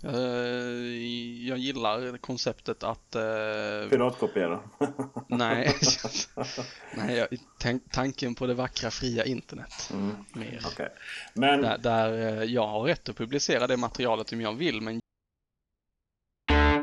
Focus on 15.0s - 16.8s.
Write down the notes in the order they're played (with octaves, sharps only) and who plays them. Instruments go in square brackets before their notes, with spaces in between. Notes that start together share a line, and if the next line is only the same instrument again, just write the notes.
[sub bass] D2 [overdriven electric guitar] D3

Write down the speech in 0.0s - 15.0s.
Eh, Jag gillar konceptet att... eh, Piratkopiera. Nej, nej tanken på det vackra fria internet. Mer. Okej. Men Där, där eh, jag har rätt att publicera det materialet om jag vill men